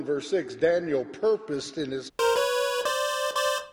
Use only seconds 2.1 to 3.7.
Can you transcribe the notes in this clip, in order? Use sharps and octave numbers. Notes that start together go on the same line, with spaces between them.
A#4 C5
B4 C#5
C5 D5
C5 D5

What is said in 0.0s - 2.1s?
verse 6, Daniel purposed in his